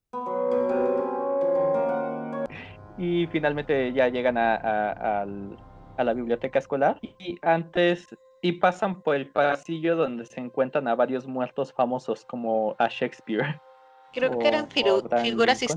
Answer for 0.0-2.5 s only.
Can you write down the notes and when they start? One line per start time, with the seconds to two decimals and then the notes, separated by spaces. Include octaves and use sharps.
0.13 B3
0.26 F#3
0.51 B2
0.69 C3
0.85 C3
0.97 C#4
1.41 F3
1.55 D#3
1.74 A#3
1.89 F#5
2.33 C#5